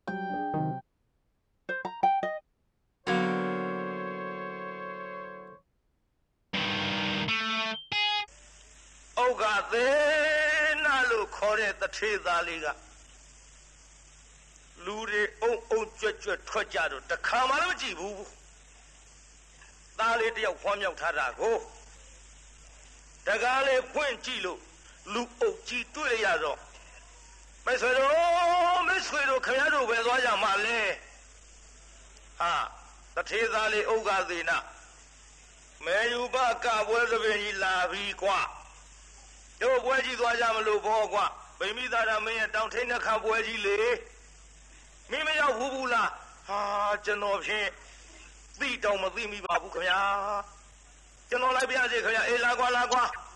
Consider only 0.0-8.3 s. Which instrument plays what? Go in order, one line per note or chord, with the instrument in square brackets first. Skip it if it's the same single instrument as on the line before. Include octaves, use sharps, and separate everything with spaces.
[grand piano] F#3 G3 [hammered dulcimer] G5
[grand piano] D4 G#4
[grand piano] C3 F#3 [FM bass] D#3
[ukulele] C5
A#5
G5
D#5
[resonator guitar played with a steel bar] D3 A#3 [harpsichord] F#3 B3 [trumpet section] E4 C5 C#5
[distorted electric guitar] G2 D#3
A3
G#4